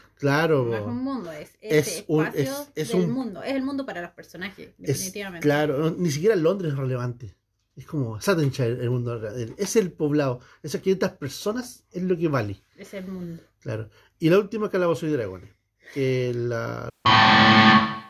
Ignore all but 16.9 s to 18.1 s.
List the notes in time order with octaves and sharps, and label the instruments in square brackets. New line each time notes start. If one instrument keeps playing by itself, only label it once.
[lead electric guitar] C#2 A2